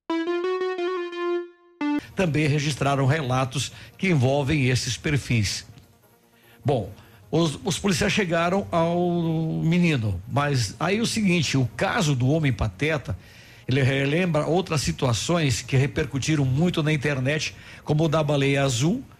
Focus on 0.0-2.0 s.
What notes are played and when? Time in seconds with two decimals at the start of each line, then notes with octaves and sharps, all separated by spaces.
0.10 E4
0.27 F4
0.44 F#4
0.61 F#4
0.78 F4
0.88 F#4
0.97 F4
1.12 F4
1.81 D4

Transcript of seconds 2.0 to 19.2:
também registraram relatos que envolvem esses perfis. Bom, os, os policiais chegaram ao menino, mas aí o seguinte, o caso do homem pateta, ele relembra outras situações que repercutiram muito na internet, como o da baleia azul